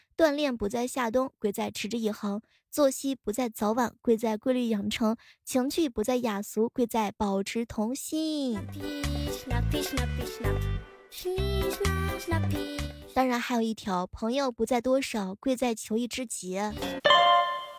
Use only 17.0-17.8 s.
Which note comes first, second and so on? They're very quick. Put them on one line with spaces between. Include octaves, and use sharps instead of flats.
D5 C6 F5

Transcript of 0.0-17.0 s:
锻炼不在夏冬，贵在持之以恒；作息不在早晚，贵在规律养成；情趣不在雅俗，贵在保持童心。当然，还有一条，朋友不在多少，贵在求一知己。